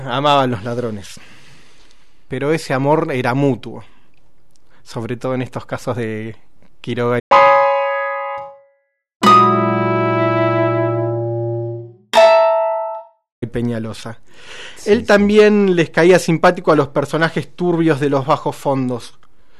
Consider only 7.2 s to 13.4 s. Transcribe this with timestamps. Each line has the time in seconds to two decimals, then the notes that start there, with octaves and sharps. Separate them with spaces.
7.31 C#5 G#5 B5 C6 D#6
9.23 A#2 F#3 G#3 E4 F#4 B5 D#6
12.13 E5 A5 A#5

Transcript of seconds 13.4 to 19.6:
y Peñalosa. Él también les caía simpático a los personajes turbios de los bajos fondos.